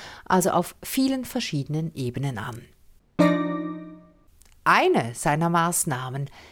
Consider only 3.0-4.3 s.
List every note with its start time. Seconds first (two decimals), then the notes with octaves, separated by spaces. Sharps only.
3.19 F3 D4 D#4 D5 D6 A#6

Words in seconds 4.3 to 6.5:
Eine seiner Maßnahmen